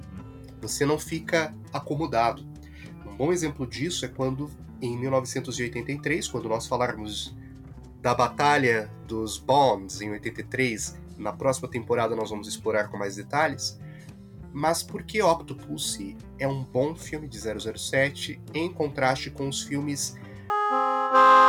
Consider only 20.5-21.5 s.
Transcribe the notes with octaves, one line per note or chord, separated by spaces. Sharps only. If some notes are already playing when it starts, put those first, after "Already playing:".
Already playing: G#4
C4
G#4 C5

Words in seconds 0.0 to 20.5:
Você não fica acomodado. Um bom exemplo disso é quando em 1983, quando nós falarmos da Batalha dos Bonds em 83. Na próxima temporada nós vamos explorar com mais detalhes. Mas por que Octopussy é um bom filme de 007 em contraste com os filmes